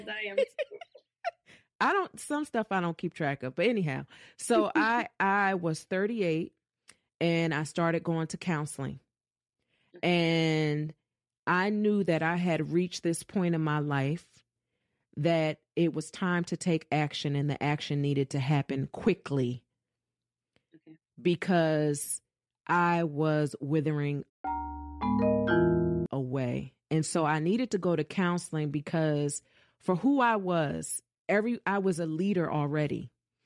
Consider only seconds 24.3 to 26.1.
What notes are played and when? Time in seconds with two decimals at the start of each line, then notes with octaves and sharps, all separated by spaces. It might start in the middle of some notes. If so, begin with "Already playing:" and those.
24.44 D2 A#5
25.01 A2 G#3 B3
25.19 A#4 D#5
25.47 E2 E3 E4 F4 G6